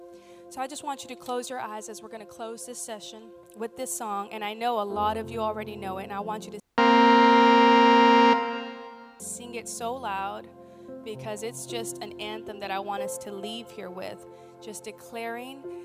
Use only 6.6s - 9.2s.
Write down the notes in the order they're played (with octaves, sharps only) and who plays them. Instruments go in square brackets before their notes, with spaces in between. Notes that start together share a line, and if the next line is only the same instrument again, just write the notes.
[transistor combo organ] A#3 C4 A#4